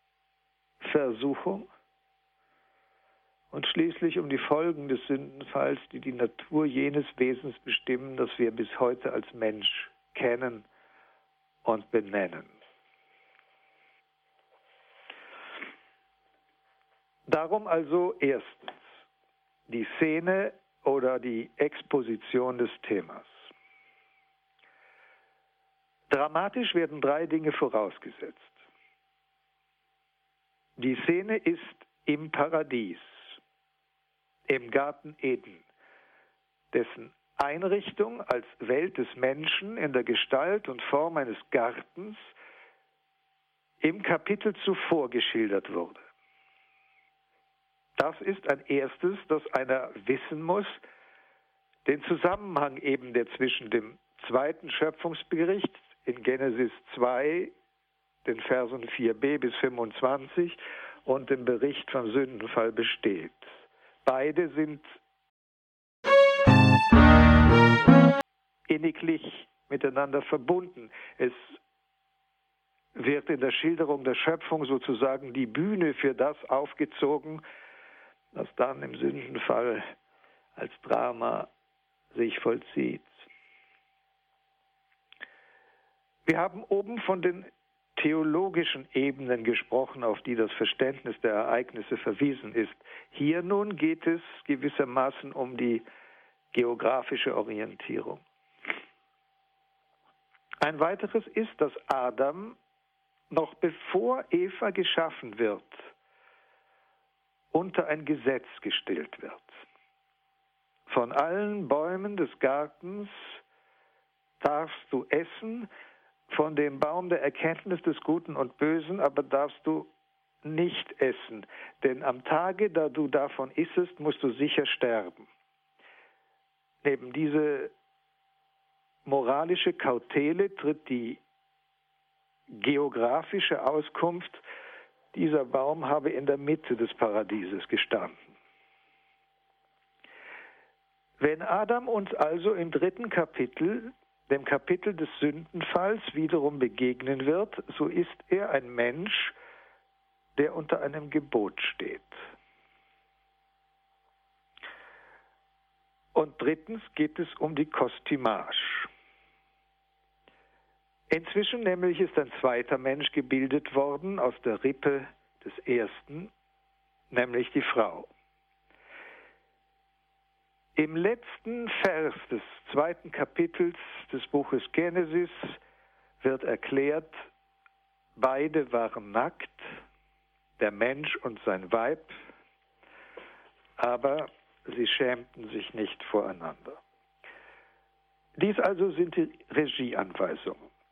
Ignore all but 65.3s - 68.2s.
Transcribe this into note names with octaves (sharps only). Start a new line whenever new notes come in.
C#5
G#2 C3 A5
A#1 D#2 D#3 A#3 D4
A#2 A#4
E3 A#3 C4 C#4